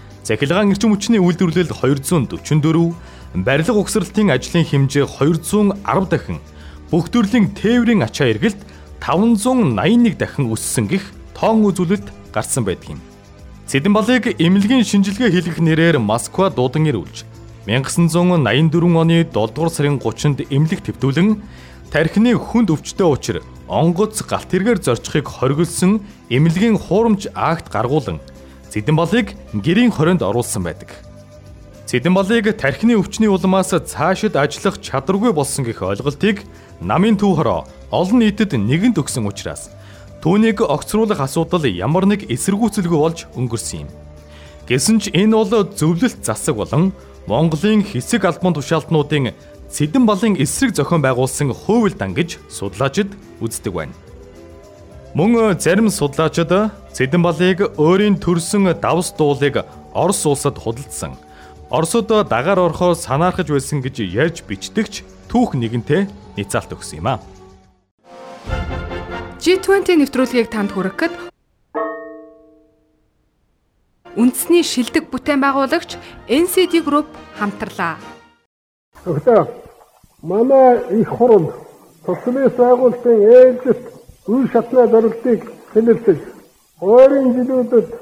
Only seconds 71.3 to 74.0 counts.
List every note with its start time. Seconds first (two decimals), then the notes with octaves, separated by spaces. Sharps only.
71.75 D#4 A4 A#4 E5 C#6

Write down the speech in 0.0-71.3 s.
цахилгаан эрчим хүчний үйлдвэрлэл 244, барилга угсралтын ажлын хэмжээ 210 дахин, бүх төрлийн тээврийн ачаа эргэлт 581 дахин өссөн гих тоон үзүүлэлт гарсан байдаг юм. Цэдэн балыг эмнэлгийн шинжилгээ хийх нэрээр Москва дуудан ирүүлж 1984 оны 7 дугаар сарын 30-нд эмнэлэг твтүүлэн тархины хүнд өвчтөе учир онгоц галт тэргээр зорчихыг хориглосон эмнэлгийн хуурамч акт гаргуулan Цэдэн балыг гэрийн хорионд оруулсан байдаг. Цэдэн балыг тархины өвчний улмаас цаашид ажиллах чадваргүй болсон гэх ойлголтыг намын төв хороо олон нийтэд нэгэнд өгсөн учраас Түүнийг огцруулах асуудал ямар нэг эсэргүүцэлгүй болж өнгөрсөн юм. Гэсэн ч энэ бол зөвлөлт засаг болон Монголын хэсэг албан тушаалтнуудын Цэдэн балын эсрэг зохион байгуулсан хууль дан гэж судлаачид үздэг байна. Мөн зарим судлаачид Цэдэн балыг өөрийн төрсөн давс дуулыг Орос улсад худалдсан. Оросод дагаар орохоор санаархаж байсан гэж ярьж бичдэгч түүх нэгэнтээ ницаалт өгсөн юм а. G20 нэвтрүүлгийг танд хүргэхэд